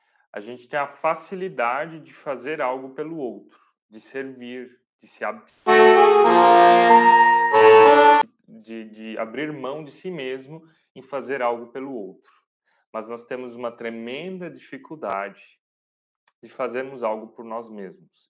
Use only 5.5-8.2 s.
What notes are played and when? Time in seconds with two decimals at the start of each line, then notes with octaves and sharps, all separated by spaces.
5.68 A3 F#4
5.96 G#4
6.24 F3 A#3
6.90 A#5
7.53 A4 C#5 B5
7.85 D4